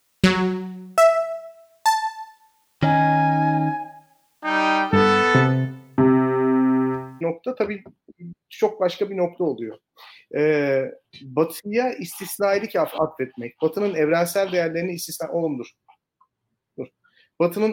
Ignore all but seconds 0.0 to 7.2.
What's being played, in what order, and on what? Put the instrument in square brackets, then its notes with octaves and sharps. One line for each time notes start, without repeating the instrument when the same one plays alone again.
[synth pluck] F#3
E5
A5
[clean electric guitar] D#3 C#4 D#4 [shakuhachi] G#5
[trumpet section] G3 D#4 G5
[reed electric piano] G2 [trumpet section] B3 A4
[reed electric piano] C3
[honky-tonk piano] C3